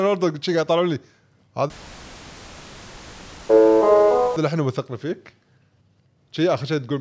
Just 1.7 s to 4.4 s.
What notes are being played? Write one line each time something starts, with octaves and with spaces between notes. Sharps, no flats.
A2
G#3
B3